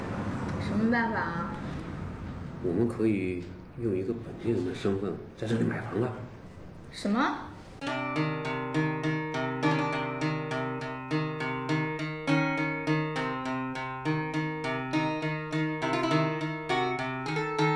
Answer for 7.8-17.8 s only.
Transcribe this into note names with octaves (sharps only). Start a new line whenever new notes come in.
C#4
C3 D4
D#3
C3
D#3
D#3
C3
D#3 D4
C#4
D4
C3
D#3
C3
C3
D#3
C3
D#3
D#3
D#3 C#4
D#3
D#3
C3 C4
C3
C3
D#3
D#3
C3
D#3 D#4
D#3
D#3
C3 E4
F4
E4
D#3
D#3
C3 F#4
C3
D#3 G#4
A4
D#3 A4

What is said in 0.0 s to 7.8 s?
什么办法啊？我们可以用一个本地人的身份在这里买房了，什么？